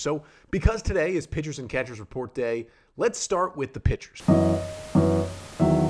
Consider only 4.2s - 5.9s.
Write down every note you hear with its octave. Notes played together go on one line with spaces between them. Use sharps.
F#2 E3 B3 D#5
F#2 E3 B3
E2 D#3 F#3 E5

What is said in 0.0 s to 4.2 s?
So, because today is pitchers and catchers report day, let's start with the pitchers.